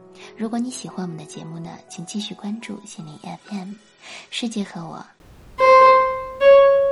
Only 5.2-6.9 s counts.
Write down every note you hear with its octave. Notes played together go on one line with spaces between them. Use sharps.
C5
C#5